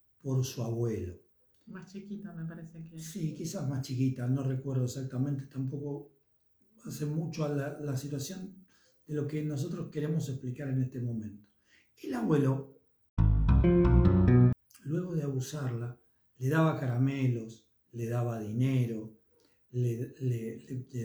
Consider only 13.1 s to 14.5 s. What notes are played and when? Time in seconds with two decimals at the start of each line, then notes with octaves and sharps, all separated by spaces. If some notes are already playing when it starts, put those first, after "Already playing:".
13.18 G#1
13.49 C2
13.64 F3
13.85 B1
14.05 F#2
14.28 B2